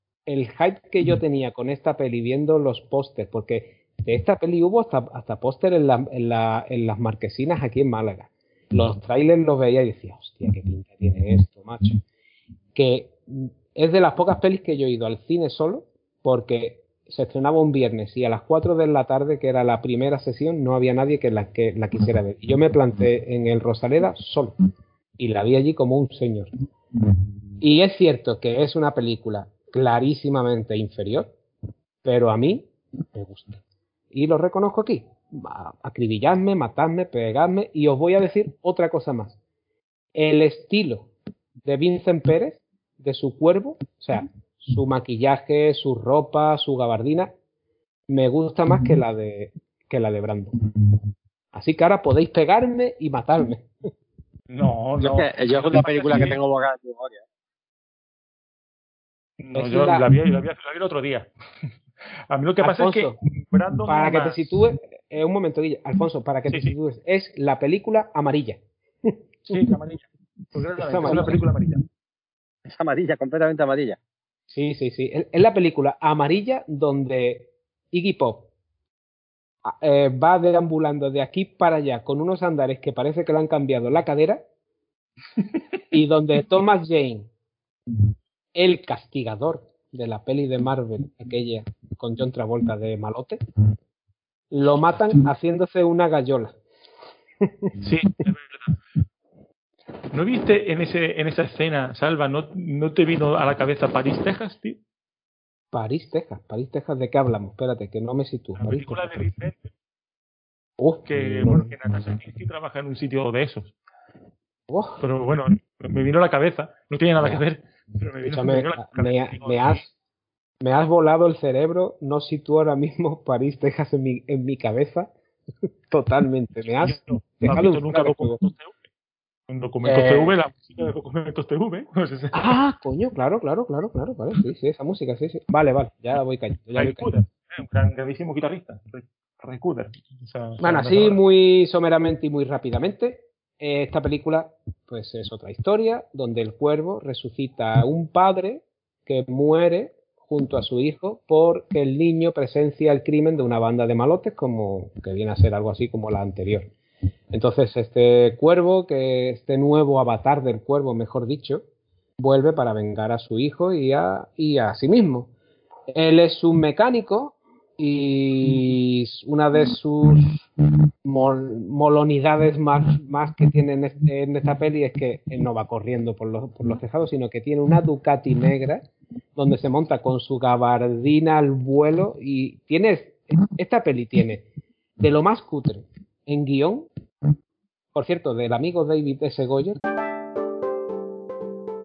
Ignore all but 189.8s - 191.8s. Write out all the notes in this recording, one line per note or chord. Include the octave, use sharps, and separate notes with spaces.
A3 D4 G4 D5 G5
E5 A5
A3 D4 G4 A4 D5
G4 C5
G3 E4 G4 A4
C5
G3 E4 G4 A4
A4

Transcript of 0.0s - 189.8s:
el hype que yo tenía con esta peli viendo los pósters, porque de esta peli hubo hasta, hasta póster en, la, en, la, en las marquesinas aquí en Málaga. Los trailers los veía y decía, hostia, qué pinta tiene esto, macho. Que es de las pocas pelis que yo he ido al cine solo, porque se estrenaba un viernes y a las 4 de la tarde, que era la primera sesión, no había nadie que la, que la quisiera ver. Y yo me planté en el Rosaleda solo y la vi allí como un señor. Y es cierto que es una película clarísimamente inferior, pero a mí me gusta. Y lo reconozco aquí. Acribilladme, matadme, pegadme y os voy a decir otra cosa más. El estilo de Vincent Pérez, de su cuervo, o sea, su maquillaje, su ropa, su gabardina, me gusta más que la de que la de Brando. Así que ahora podéis pegarme y matarme. No, no. Yo, es, yo es una película que tengo bogada en memoria. No, yo la... La, vi, la, vi, la, vi, el otro día. A mí lo que Alfonso, pasa es que para que más... te sitúes, eh, un momento, Guille, Alfonso, para que sí, te sí. sitúes, es la película amarilla. Sí, amarilla. Porque es, amarilla. es una película amarilla. Es amarilla, completamente amarilla. Sí, sí, sí. Es la película amarilla donde Iggy Pop eh, va deambulando de aquí para allá con unos andares que parece que le han cambiado la cadera y donde Thomas Jane, el castigador de la peli de Marvel, aquella con John Travolta de malote, lo matan haciéndose una gallola. Sí, es verdad. ¿No viste en ese en esa escena, Salva, no, no te vino a la cabeza París, Texas, tío? París, Texas. París, Texas, ¿de qué hablamos? Espérate, que no me sitúo. La película de Vicente. Uf, que, no, bueno, que Natasha Kinski trabaja en un sitio de esos. Uf. Pero bueno, me vino a la cabeza. No tiene nada que ver. Pero me, Escúchame, has, me has volado el cerebro. No sitúo ahora mismo París, Texas en mi, en mi cabeza. Totalmente. Me has no, dejado un nunca documentos en documentos eh... TV, la música de documentos TV. ah, coño, claro, claro, claro, claro, vale, sí, sí, esa música, sí, sí. Vale, vale, ya voy cayendo. Ya voy cayendo. un grandísimo guitarrista. O sea, bueno, así muy someramente y muy rápidamente, eh, esta película, pues es otra historia, donde el cuervo resucita a un padre que muere junto a su hijo porque el niño presencia el crimen de una banda de malotes como que viene a ser algo así como la anterior. Entonces, este cuervo, que este nuevo avatar del cuervo, mejor dicho, vuelve para vengar a su hijo y a, y a sí mismo. Él es un mecánico y una de sus molonidades más, que tiene en, esta peli es que él no va corriendo por los, por los tejados, sino que tiene una Ducati negra donde se monta con su gabardina al vuelo y tiene, esta peli tiene de lo más cutre en guion, por cierto, del amigo David S. Goyer,